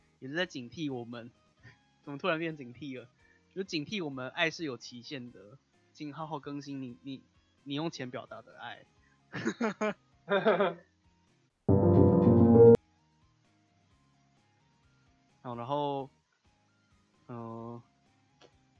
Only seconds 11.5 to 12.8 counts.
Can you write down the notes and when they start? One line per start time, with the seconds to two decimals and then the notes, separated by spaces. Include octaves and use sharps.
11.69 G2
11.83 F3
11.97 G2
12.12 F3
12.26 A#2
12.40 A#2
12.54 A#3